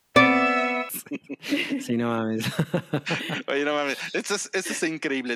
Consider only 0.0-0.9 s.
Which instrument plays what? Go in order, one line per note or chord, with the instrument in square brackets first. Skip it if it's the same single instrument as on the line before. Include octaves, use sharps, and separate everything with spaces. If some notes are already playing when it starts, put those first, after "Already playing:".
[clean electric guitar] B3 [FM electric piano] C4 [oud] D5 [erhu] E5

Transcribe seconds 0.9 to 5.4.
Sí, no mames. Oye, no mames. Esto es, esto es increíble.